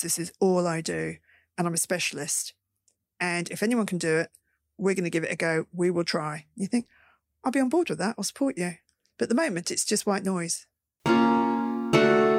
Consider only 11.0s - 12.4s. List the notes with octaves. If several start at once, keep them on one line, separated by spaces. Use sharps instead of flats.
A#3 C#4 F4
A3 D4 F#4 A4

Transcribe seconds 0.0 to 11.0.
This is all I do. And I'm a specialist. And if anyone can do it, we're going to give it a go. We will try. You think, I'll be on board with that. I'll support you. But at the moment, it's just white noise.